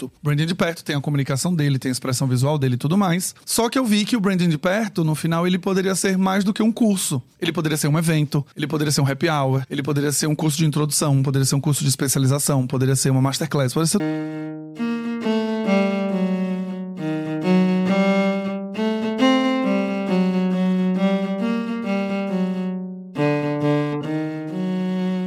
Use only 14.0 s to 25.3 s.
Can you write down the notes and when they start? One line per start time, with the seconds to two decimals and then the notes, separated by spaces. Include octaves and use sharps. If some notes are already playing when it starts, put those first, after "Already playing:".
Already playing: D#3
14.77 A#3
15.22 A3
15.65 G3
16.10 F#3
16.98 D#3
17.43 F#3
17.86 G3
18.75 A3
19.19 C4
19.64 G3
20.07 F#3
20.51 F#3
20.96 G3
21.40 A#3
21.84 G3
22.28 F#3
23.16 D3
23.62 D3
24.05 D#3
24.50 F#3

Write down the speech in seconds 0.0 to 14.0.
O branding de perto tem a comunicação dele, tem a expressão visual dele e tudo mais. Só que eu vi que o branding de perto, no final, ele poderia ser mais do que um curso. Ele poderia ser um evento, ele poderia ser um happy hour, ele poderia ser um curso de introdução, poderia ser um curso de especialização, poderia ser uma masterclass, poderia ser